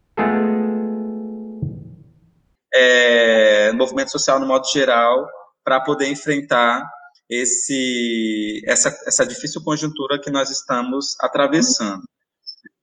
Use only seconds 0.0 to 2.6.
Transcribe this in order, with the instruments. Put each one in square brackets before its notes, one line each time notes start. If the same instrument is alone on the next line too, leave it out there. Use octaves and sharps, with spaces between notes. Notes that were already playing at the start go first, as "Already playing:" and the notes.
[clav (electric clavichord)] G#3 A3 B3 F4 G#4 A4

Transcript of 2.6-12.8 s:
é, movimento social no modo geral, para poder enfrentar esse, essa, essa difícil conjuntura que nós estamos atravessando.